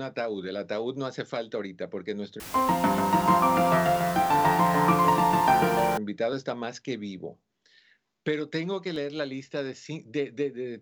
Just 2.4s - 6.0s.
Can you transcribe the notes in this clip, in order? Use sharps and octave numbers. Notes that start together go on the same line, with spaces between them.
C4 C6
F3 A#5
G2
G2
F3 A#5
F3 C6
C4 D6
F3 F5
F2 E5
F2 F5
F2 F5
F3 G5
D3 A5
F2 A#5
F3 C6
D3 C6
F3 D6
C6
D3 A#5
F3 A5
F3 A5
D2 G5
F3 A#4
D5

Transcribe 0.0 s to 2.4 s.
ataúd, el ataúd no hace falta ahorita porque nuestro